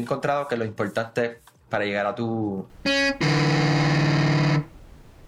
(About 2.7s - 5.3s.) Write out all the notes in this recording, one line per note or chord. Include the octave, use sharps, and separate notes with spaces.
C#4
D3 E3